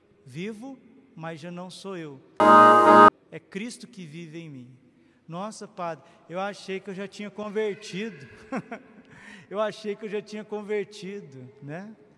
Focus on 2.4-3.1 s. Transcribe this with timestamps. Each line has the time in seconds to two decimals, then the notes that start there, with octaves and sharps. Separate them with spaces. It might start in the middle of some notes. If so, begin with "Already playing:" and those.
Already playing: A#2 G#3 D#4 G#4
2.83 A#2 G#3 D#4 G#4